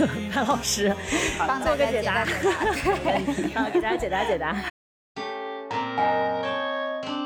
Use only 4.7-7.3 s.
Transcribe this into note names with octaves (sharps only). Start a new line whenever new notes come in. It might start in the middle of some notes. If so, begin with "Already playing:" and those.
A3 C#4 G4
A#2 C4 A#4 A#5
F#2 D#5 G#5 A#5
C#5 G5 A5
C4 D4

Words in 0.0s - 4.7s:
潘老师，做个解答，好，给大家解答解答。